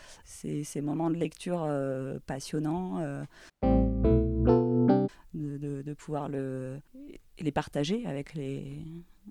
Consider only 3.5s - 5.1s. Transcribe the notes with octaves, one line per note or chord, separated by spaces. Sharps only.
A1 A2 G3 C4 G4
C2 B2 A3 E4
B2 B3 F4 A4
C3 G3 D4 G4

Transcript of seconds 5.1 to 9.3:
de, pouvoir le, les partager avec les,